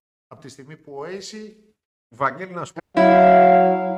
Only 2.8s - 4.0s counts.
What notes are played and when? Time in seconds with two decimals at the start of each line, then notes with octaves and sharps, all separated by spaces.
2.97 F#3 E4 F5